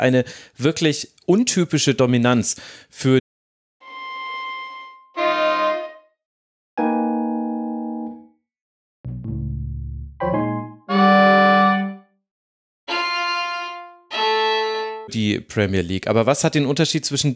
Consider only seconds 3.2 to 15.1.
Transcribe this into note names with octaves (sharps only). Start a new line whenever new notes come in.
C6
D#4 F4 D#5 C6
A#3 D#4 B4 G5 G#5
B1
C#2 A2
D#2 F3 C5 C#5 G5 B5
A#2 G#3 D#4 G#5 C6
G3 D5 F#5
F4 F5
A3 E5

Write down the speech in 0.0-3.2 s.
eine wirklich untypische Dominanz für